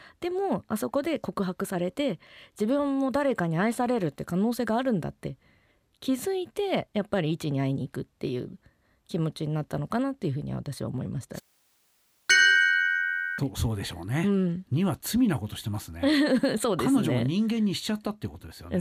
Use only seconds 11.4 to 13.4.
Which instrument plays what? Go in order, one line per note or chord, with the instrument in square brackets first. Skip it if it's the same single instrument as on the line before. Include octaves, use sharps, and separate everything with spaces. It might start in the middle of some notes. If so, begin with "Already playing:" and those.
[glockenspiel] F#6 G6 A#6 C#7 F#7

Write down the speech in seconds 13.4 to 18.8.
そうそうでしょうね。うん、には罪なことしてますね。そうです彼女をね。人間にしちゃったってことですよね。